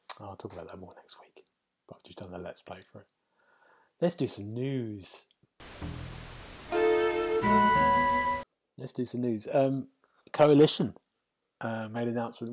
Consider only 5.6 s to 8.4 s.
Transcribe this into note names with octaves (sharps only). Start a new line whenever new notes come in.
E1
D#4 F4 A4
A#1 F#3 G#3 A3 F#5 B5
D#2 B3 C#5